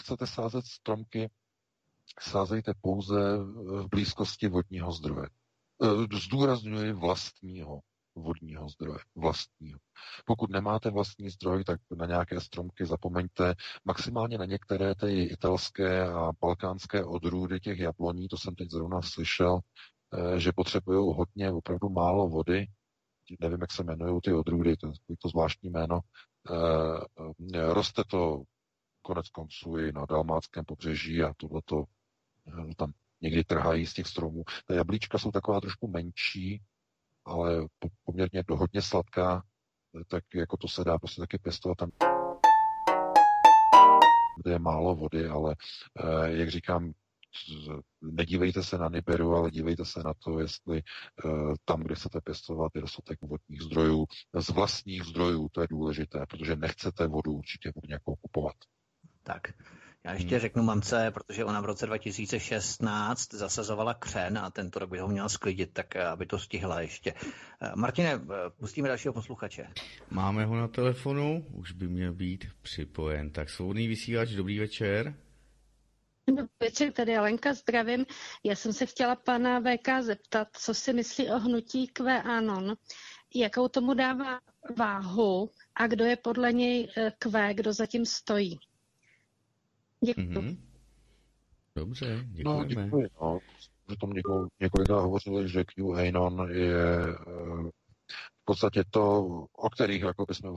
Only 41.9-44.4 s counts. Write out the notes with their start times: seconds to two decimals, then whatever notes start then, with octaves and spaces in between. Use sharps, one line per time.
42.01 C#3 F3
42.44 A5
42.87 D#3 F#3
43.16 G#5
43.45 A5
43.73 D#3 G3 A#3 B5
44.02 A#5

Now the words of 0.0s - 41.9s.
chcete sázet stromky, sázejte pouze v blízkosti vodního zdroje. E, Zdůrazňuji vlastního vodního zdroje. Vlastního. Pokud nemáte vlastní zdroj, tak na nějaké stromky zapomeňte. Maximálně na některé ty italské a balkánské odrůdy těch jabloní, to jsem teď zrovna slyšel, e, že potřebují hodně, opravdu málo vody. Nevím, jak se jmenují ty odrůdy, to je to zvláštní jméno. E, roste to konec konců i na dalmáckém pobřeží a tohleto tam někdy trhají z těch stromů. Ta jablíčka jsou taková trošku menší, ale poměrně dohodně sladká, eh, tak jako to se dá prostě taky pěstovat tam,